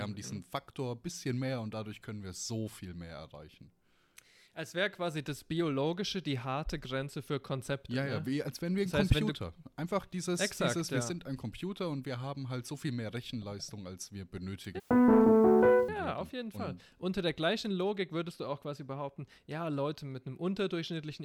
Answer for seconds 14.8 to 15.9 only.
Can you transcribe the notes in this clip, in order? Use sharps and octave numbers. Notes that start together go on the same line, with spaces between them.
B3
A3
A3
F#4
B4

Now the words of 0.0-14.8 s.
haben diesen Faktor bisschen mehr und dadurch können wir so viel mehr erreichen. Als wäre quasi das Biologische die harte Grenze für Konzepte. Ja, ne? ja, wie, als wären wir ein Das heißt, Computer. Einfach dieses, Exakt, dieses ja. wir sind ein Computer und wir haben halt so viel mehr Rechenleistung, als wir benötigen.